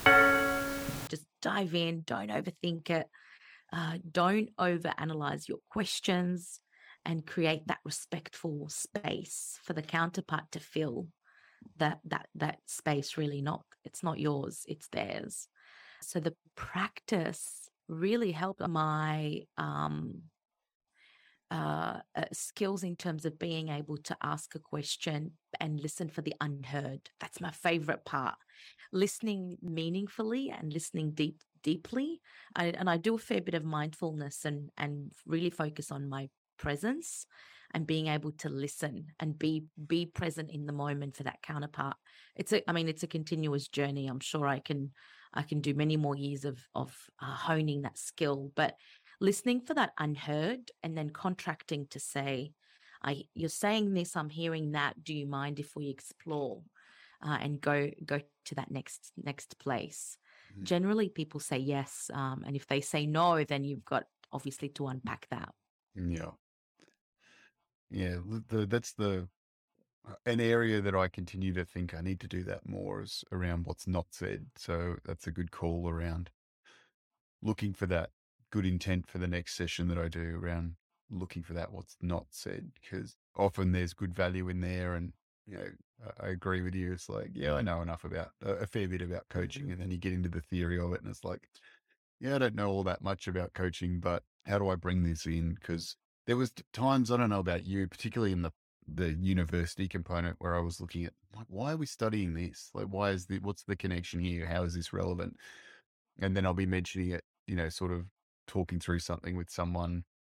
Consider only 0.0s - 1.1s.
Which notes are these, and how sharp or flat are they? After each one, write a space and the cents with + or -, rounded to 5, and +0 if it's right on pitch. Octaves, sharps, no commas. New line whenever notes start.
C#4 +0 A4 +0 F#5 +0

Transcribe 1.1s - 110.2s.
Just dive in, don't overthink it. Uh, don't overanalyze your questions and create that respectful space for the counterpart to fill that that that space really not it's not yours it's theirs so the practice really helped my um uh, uh, skills in terms of being able to ask a question and listen for the unheard. That's my favorite part. Listening meaningfully and listening deep deeply. I, and I do a fair bit of mindfulness and and really focus on my presence and being able to listen and be be present in the moment for that counterpart. It's a i mean it's a continuous journey. I'm sure i can i can do many more years of of uh, honing that skill but listening for that unheard and then contracting to say i you're saying this i'm hearing that. Do you mind if we explore uh, and go go to that next next place? Mm-hmm. generally people say yes um, and if they say no then you've got obviously to unpack that. Yeah yeah, the, that's the uh, an area that I continue to think I need to do that more is around what's not said. So that's a good call around looking for that good intent for the next session that I do around looking for that what's not said because often there's good value in there and you know I agree with you it's like yeah I know enough about a fair bit about coaching and then you get into the theory of it and it's like yeah I don't know all that much about coaching but how do I bring this in because there was times I don't know about you, particularly in the the university component where I was looking at like, why are we studying this? Like, why is the what's the connection here? How is this relevant? And then I'll be mentioning it, you know, sort of talking through something with someone